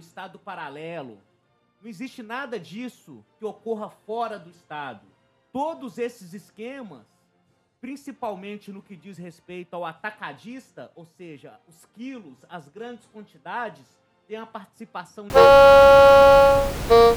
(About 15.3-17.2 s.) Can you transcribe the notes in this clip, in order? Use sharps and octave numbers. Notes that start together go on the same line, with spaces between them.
F#3 A#3 C#4
A#3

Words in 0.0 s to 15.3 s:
Estado paralelo. Não existe nada disso que ocorra fora do Estado. Todos esses esquemas, principalmente no que diz respeito ao atacadista, ou seja, os quilos, as grandes quantidades, têm a participação